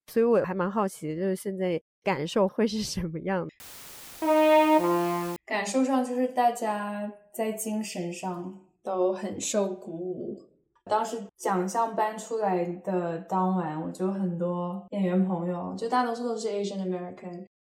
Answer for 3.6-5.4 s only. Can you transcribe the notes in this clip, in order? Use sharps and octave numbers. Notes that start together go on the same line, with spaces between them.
D#4
F3